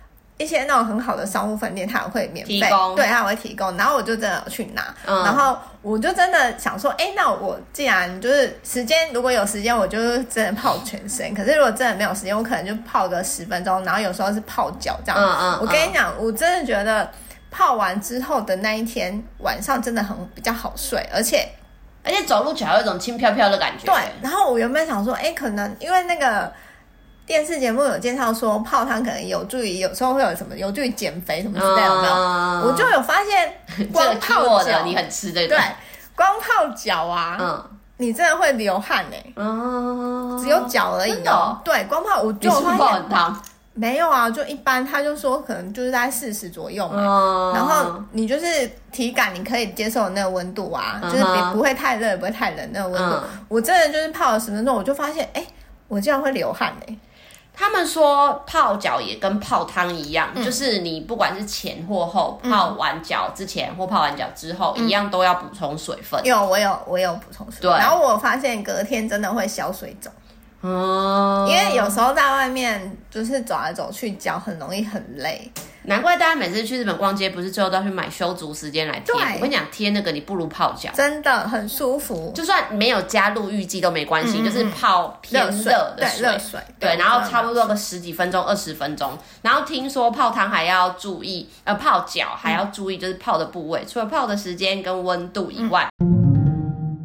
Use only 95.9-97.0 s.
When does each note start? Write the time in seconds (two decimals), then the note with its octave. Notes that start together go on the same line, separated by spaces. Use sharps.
96.01 F3
96.12 A2
96.23 C#3
96.35 D#3
96.46 D#3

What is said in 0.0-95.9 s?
一些那种很好的商务饭店，它也会免费对，它也会提供。然后我就真的去拿，嗯、然后我就真的想说，哎，那我既然就是时间，如果有时间，我就真的泡全身。可是如果真的没有时间，我可能就泡个十分钟。然后有时候是泡脚这样。嗯嗯。我跟你讲，我真的觉得泡完之后的那一天晚上真的很比较好睡，而且。而且走路起来有一种轻飘飘的感觉。对，然后我原本想说，哎，可能因为那个电视节目有介绍说泡汤可能有助于，有时候会有什么有助于减肥什么之类的，有没有？我就有发现，光泡脚，你很吃对对，光泡脚啊，嗯，你真的会流汗哎、欸，嗯，只有脚而已哦、喔。对，光泡我就发现汤没有啊，就一般。他就说可能就是在四十左右嘛，嗯、然后你就是体感你可以接受那个温度啊，嗯、就是也不会太热，也不会太冷那个温度。嗯、我真的就是泡了十分钟，我就发现哎、欸，我竟然会流汗哎、欸。他们说泡脚也跟泡汤一样，嗯、就是你不管是前或后，泡完脚之前或泡完脚之后，嗯、一样都要补充水分。有，我有，我有补充水分。对，然后我发现隔天真的会消水肿。哦，因为有时候在外面就是走来走去，脚很容易很累。难怪大家每次去日本逛街，不是最后都要去买修足时间来贴？我跟你讲，贴那个你不如泡脚，真的很舒服。就算没有加入浴剂都没关系，嗯、就是泡偏热的水，热水。对，然后差不多个十几分钟、二十分钟。然后听说泡汤还要注意，呃，泡脚还要注意，就是泡的部位，嗯、除了泡的时间跟温度以外。